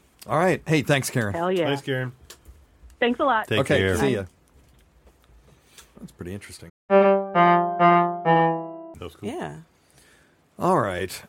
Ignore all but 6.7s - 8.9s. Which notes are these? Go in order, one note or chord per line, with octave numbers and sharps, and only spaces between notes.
G3
F3
F3
E3